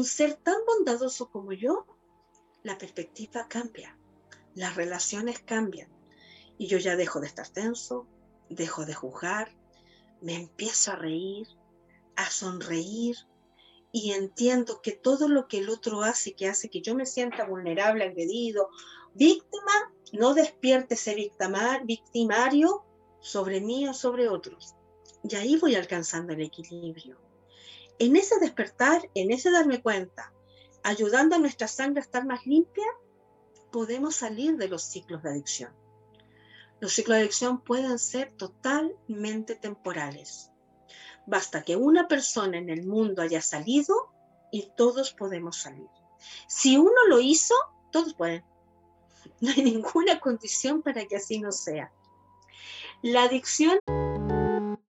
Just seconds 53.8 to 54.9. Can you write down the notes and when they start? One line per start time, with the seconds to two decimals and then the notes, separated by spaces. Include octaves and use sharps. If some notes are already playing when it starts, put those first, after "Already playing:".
53.88 D2 G#4 B4
54.16 G#3
54.29 F#4 A4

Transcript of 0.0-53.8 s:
ser tan bondadoso como yo, la perspectiva cambia, las relaciones cambian y yo ya dejo de estar tenso, dejo de juzgar, me empiezo a reír, a sonreír y entiendo que todo lo que el otro hace, que hace que yo me sienta vulnerable, agredido, víctima, no despierte ese victimar- victimario sobre mí o sobre otros. Y ahí voy alcanzando el equilibrio. En ese despertar, en ese darme cuenta, ayudando a nuestra sangre a estar más limpia, podemos salir de los ciclos de adicción. Los ciclos de adicción pueden ser totalmente temporales. Basta que una persona en el mundo haya salido y todos podemos salir. Si uno lo hizo, todos pueden. No hay ninguna condición para que así no sea. La adicción,